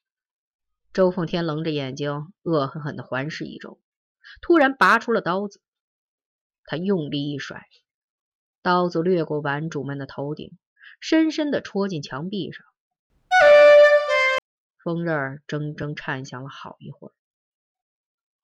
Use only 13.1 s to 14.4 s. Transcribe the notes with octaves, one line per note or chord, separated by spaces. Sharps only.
F#5
D5
C5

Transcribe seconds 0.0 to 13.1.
周凤天冷着眼睛，恶狠狠地环视一周，突然拔出了刀子。他用力一甩，刀子掠过玩主们的头顶，深深地戳进墙壁上，